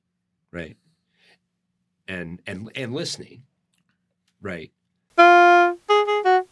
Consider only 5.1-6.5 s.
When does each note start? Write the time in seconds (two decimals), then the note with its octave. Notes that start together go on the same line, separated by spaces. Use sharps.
5.19 F4
5.89 G#4
6.07 G#4
6.25 F#4